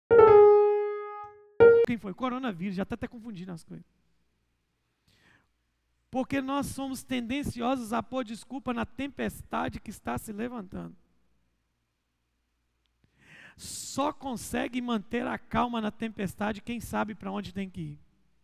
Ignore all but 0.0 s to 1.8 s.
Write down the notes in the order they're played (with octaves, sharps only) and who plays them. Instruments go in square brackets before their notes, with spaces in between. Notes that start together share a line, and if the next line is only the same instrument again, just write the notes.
[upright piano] A#4
A4
G#4
A#4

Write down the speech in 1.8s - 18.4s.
Quem foi? Coronavírus. Já está até confundindo as coisas. Porque nós somos tendenciosos a pôr desculpa na tempestade que está se levantando só consegue manter a calma na tempestade quem sabe para onde tem que ir.